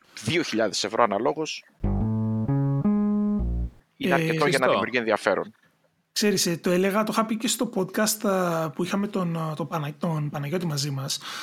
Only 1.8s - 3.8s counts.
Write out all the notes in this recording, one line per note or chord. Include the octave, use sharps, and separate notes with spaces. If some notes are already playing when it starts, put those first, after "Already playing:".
G1
A2
C#3
G#3
A#1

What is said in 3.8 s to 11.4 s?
είναι Ε, αρκετό για να σωστό. δημιουργεί ενδιαφέρον. Ξέρεις, ε, το έλεγα, το είχα πει και στο podcast α, που είχαμε τον, α, τον, Πανα, τον Παναγιώτη μαζί μας.